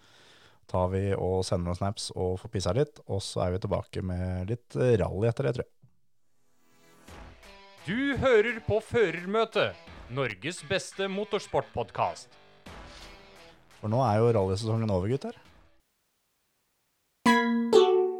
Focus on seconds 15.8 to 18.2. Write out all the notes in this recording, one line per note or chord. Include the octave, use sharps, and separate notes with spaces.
A#3 B5 G#6 B6
F#4 G4 A4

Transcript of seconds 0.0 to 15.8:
tar vi og sender noen snaps og får pissa litt, og så er vi tilbake med litt rally etter det, tror jeg. Du hører på Førermøtet, Norges beste motorsportpodkast. For nå er jo rallysesongen over, gutter.